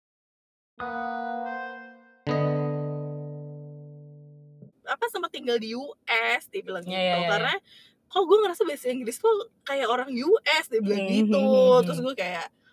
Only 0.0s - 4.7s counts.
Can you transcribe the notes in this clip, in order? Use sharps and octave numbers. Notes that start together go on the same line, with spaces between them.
A#3 B4 F#5 D#6
C5
D3 B3 D#5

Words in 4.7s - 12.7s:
apa sama tinggal di US? Dia bilang yeah, gitu. Yeah, yeah. Karena kok gue ngerasa bahasa Inggris tuh kayak orang US dia bilang hmm. gitu. Terus gue kayak,